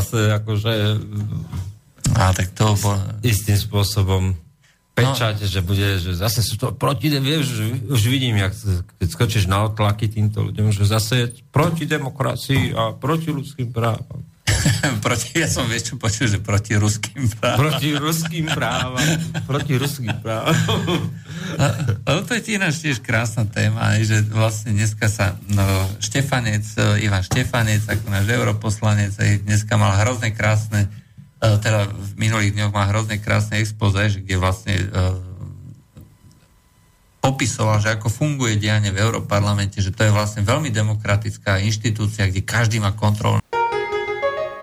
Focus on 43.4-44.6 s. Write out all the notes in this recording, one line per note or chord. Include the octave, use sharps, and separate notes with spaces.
A#4
G#4
G#4
G#4
C#5
D#5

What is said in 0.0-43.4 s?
zase akože A tak to bol... istým spôsobom pečať, no. že bude, že zase sú to proti, vieš, už vidím, jak, keď skočíš na otlaky týmto ľuďom, že zase je proti demokracii a proti ľudským právam. proti, ja som vieš čo počul, že proti ruským právam. Proti ruským právam. proti ruským právam. To je ináč tiež krásna téma, že vlastne dneska sa no, Štefanec, e, Ivan Štefanec, ako náš europoslanec, dneska mal hrozne krásne, teda v minulých dňoch má hrozne krásne expoze, kde vlastne e, popisoval, že ako funguje dianie v Európarlamente, že to je vlastne veľmi demokratická inštitúcia, kde každý má kontrolu